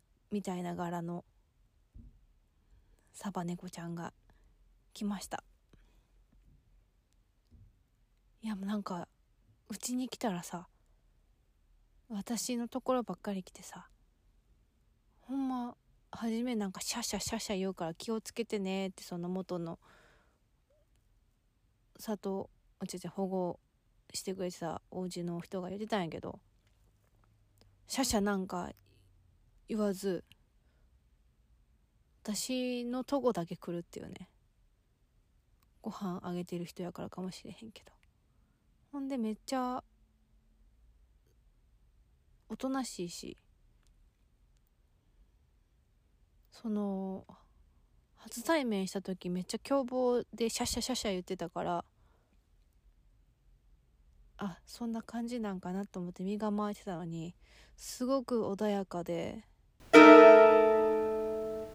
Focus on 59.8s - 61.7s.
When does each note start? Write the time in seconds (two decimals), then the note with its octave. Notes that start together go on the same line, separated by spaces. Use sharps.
59.93 A3 D#4 A#4 E5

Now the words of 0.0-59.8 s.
みたいな柄のサバ猫ちゃんが来ました。いやもうなんかうちに来たらさ私のところばっかり来てさほんま初めなんかシャシャシャシャ言うから気をつけてねってその元の里おちち保護してくれてたお家の人が言ってたんやけどシャシャなんか言わず私のとこだけ来るっていうね。ご飯あげてる人やからかもしれへんけど。ほんでめっちゃおとなしいしその初対面した時めっちゃ凶暴でシャシャシャシャ言ってたからあそんな感じなんかなと思って身構えてたのにすごく穏やかで